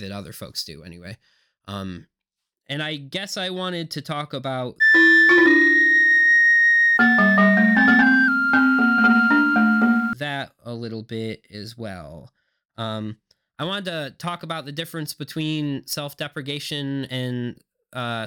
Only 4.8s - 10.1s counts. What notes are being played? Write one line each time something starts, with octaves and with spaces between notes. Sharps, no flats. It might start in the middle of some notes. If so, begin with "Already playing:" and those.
Already playing: A6
E4
F4
E4
D4 A#6
A#3 A6
G3
G3 A#6
A3
C4 A6
A#3
C4 G6
F6
C4
A#3
A3
A#3
D4
A3
A#3